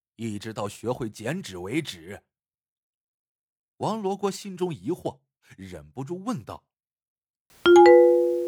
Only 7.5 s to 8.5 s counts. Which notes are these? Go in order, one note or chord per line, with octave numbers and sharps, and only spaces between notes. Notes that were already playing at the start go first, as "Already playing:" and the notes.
F4
G#5
B4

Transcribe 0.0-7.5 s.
一直到学会剪纸为止。”王罗锅心中疑惑，忍不住问道